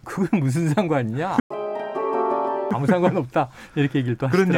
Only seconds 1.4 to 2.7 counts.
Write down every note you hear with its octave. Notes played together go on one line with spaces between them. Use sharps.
G#3 E5 G5
G5 A#5
C#4 G4 A4 E5
A#3 F#4 E6
D5 G5 G#5
G4 A5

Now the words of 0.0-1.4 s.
그건 무슨 상관이냐?